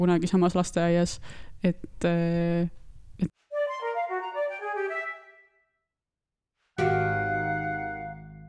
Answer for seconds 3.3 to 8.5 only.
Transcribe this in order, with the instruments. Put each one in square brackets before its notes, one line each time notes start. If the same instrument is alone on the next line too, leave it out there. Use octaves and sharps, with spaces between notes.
[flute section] D5
C6
A#4
F5
F#4
A#5
D5
G5
G#4
G4
E5
[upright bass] G#1 [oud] D#3 F#4 G4 [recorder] F5 [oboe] F#5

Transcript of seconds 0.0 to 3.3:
kunagi samas lasteaias. et, et